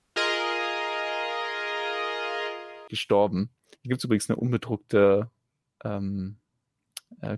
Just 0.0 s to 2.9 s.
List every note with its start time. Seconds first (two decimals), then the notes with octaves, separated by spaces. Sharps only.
0.16 F4 G#4 A#4 D#5